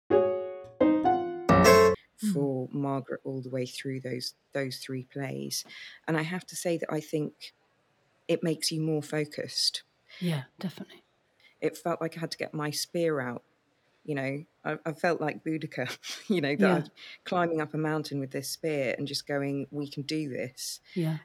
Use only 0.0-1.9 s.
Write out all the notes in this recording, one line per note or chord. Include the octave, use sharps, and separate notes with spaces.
F#4 G#4 C#5
D#4 C5
F4 F#5
A#1 F#2
A3 C5 C#5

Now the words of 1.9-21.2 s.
hmm. for Margaret all the way through those those three plays. And I have to say that I think it makes you more focused. yeah definitely It felt like I had to get my spear out. You know, I, I felt like Boudica, you know, Yeah. Climbing up a mountain with this spear and just going, we can do this yeah